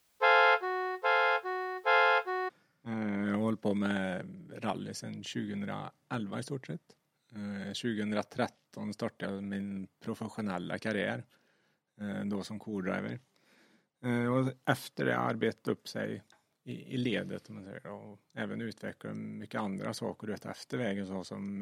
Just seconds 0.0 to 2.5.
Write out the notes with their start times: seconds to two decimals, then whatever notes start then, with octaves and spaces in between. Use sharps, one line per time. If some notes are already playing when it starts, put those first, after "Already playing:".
0.21 A4 C5 F5 G#5
0.62 F#4
1.03 A4 C5 F5 G#5
1.44 F#4
1.85 A4 C5 F5 G#5
2.26 F#4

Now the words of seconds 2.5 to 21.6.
Eh, Jag har hållit på med rally sedan 2011 i stort sett. Eh, 2013 startade jag min professionella karriär. eh, Då som co-driver. Eh, Och efter det har arbetat upp sig i, ledet om man säger, och även utvecklat mycket andra saker efter vägen så som